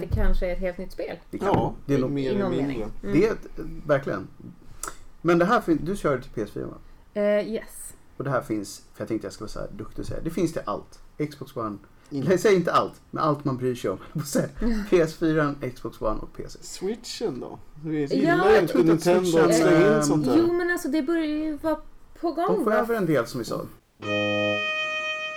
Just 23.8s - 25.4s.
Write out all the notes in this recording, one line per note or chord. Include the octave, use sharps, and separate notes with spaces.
G#2 D#5